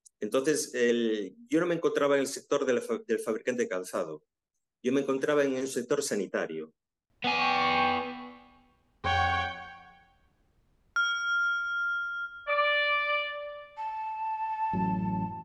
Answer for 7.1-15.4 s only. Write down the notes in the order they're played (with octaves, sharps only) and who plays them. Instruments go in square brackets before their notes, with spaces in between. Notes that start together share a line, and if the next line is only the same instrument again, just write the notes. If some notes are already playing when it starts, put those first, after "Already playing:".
[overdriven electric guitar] B3 G#5
[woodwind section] G5 C#6
[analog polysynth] F2 F#5 C#6 [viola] C#5 G5
[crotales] F6
[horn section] D5
[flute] A5
[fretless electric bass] A1 F#2 F#3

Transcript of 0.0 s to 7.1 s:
Entonces, el, yo no me encontraba en el sector del, fabricante de calzado, yo me encontraba en el sector sanitario.